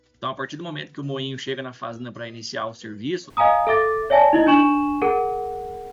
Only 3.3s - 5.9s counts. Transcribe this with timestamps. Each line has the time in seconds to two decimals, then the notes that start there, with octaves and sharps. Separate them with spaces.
3.37 D#5 F5 G#5 A#5 D#6
3.67 A4 E5 D6 A6
4.10 C#5 D5 E5 G#5 A5
4.33 D#4 E4 D#5
4.47 D4 G#5 C#6 E7 F#7
5.02 G#4 A#4 F#5